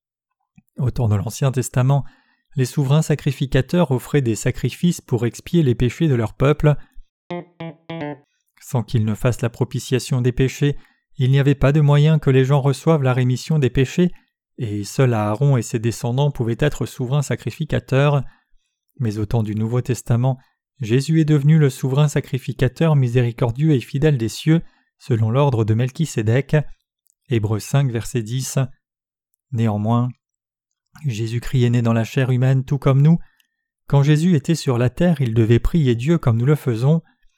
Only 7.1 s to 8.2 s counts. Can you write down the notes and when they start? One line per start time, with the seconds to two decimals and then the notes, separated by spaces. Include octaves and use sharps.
7.31 F3
7.60 E3
7.90 E3
8.01 D3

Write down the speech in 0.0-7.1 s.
Au temps de l'Ancien Testament, les souverains sacrificateurs offraient des sacrifices pour expier les péchés de leur peuple.